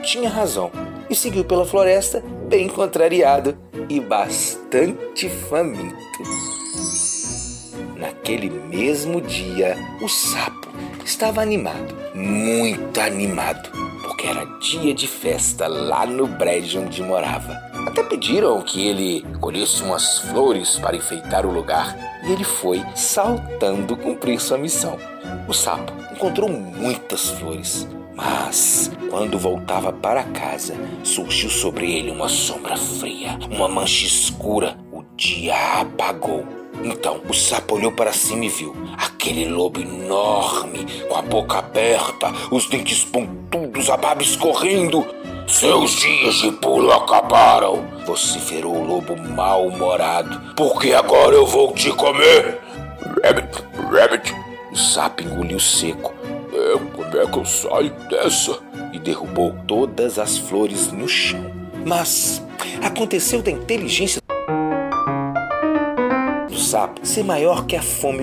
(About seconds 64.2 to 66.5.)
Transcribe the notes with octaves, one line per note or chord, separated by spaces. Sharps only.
C#5
D#3
C#4
D6
C#3
F5
D5
D#4
D4
B3
C4
D4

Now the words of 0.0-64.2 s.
tinha razão e seguiu pela floresta, bem contrariado e bastante faminto. Naquele mesmo dia, o sapo estava animado, muito animado, porque era dia de festa lá no brejo onde morava. Até pediram que ele colhesse umas flores para enfeitar o lugar e ele foi saltando cumprir sua missão. O sapo encontrou muitas flores, mas quando voltava para casa, surgiu sobre ele uma sombra fria, uma mancha escura. O dia apagou. Então o sapo olhou para cima e viu aquele lobo enorme, com a boca aberta, os dentes pontudos, a barba escorrendo. Seus dias de pulo acabaram, vociferou o lobo mal-humorado, porque agora eu vou te comer. Rabbit, rabbit, o sapo engoliu seco. É, como é que eu saio dessa? E derrubou todas as flores no chão. Mas aconteceu da inteligência